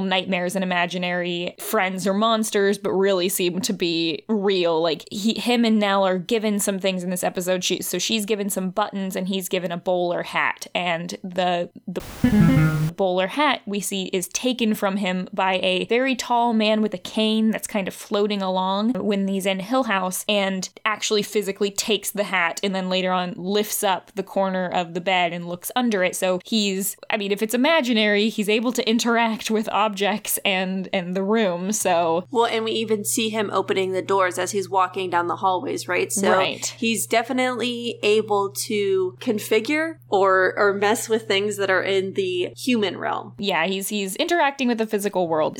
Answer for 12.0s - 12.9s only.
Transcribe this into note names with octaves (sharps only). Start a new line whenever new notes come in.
B3
G#3
E3
C4
D#3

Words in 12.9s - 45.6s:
bowler hat we see is taken from him by a very tall man with a cane that's kind of floating along when he's in Hill House and actually physically takes the hat and then later on lifts up the corner of the bed and looks under it. So he's, I mean, if it's imaginary, he's able to interact with objects and and the room. So Well, and we even see him opening the doors as he's walking down the hallways, right? So Right. he's definitely able to configure or or mess with things that are in the human realm. yeah, he's he's interacting with the physical world.